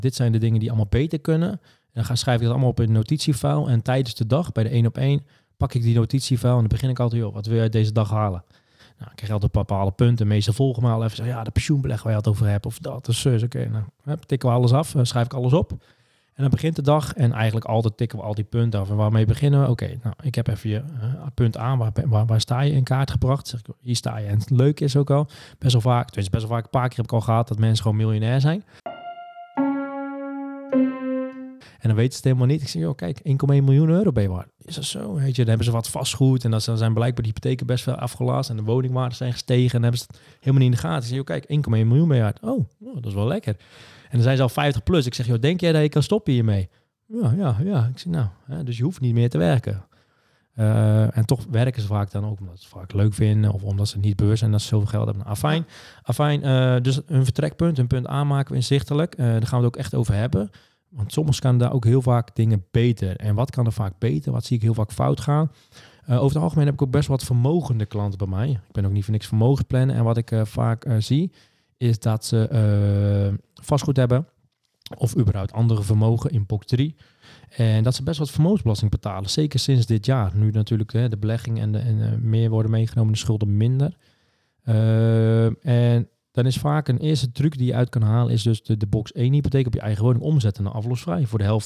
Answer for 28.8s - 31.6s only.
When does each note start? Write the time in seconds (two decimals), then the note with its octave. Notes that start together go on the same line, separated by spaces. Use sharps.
28.86 F5
29.57 C#4
30.72 C4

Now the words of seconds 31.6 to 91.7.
En dan weten ze het helemaal niet. Ik zeg, joh, kijk, 1,1 miljoen euro ben je. Is dat zo? Weet je, dan hebben ze wat vastgoed. En dan zijn blijkbaar de hypotheken best wel afgelast. En de woningwaarden zijn gestegen. En hebben ze het helemaal niet in de gaten. Ik zeg, joh, kijk, 1,1 miljoen ben je. Oh, oh, dat is wel lekker. En dan zijn ze al 50 plus. Ik zeg, joh, denk jij dat je kan stoppen hiermee? Ja, ja, ja. Ik zeg, nou, hè, dus je hoeft niet meer te werken. Eh, en toch werken ze vaak dan ook omdat ze het vaak leuk vinden of omdat ze niet beurs zijn dat ze zoveel geld hebben. Nou, afijn, afijn eh, dus een vertrekpunt, een punt aanmaken we inzichtelijk. Eh, daar gaan we het ook echt over hebben. Want soms kan daar ook heel vaak dingen beter. En wat kan er vaak beter? Wat zie ik heel vaak fout gaan? Over het algemeen heb ik ook best wat vermogende klanten bij mij. Ik ben ook niet voor niks vermogensplannen. En wat ik vaak zie, is dat ze vastgoed hebben. Of überhaupt andere vermogen in POC 3. En dat ze best wat vermogensbelasting betalen. Zeker sinds dit jaar. Nu natuurlijk hè, de belegging en, de, en eh, meer worden meegenomen, de schulden minder. Eh, en dan is vaak een eerste truc die je uit kan halen, is dus de, de box 1 hypotheek op je eigen woning omzetten naar aflosvrij voor de helft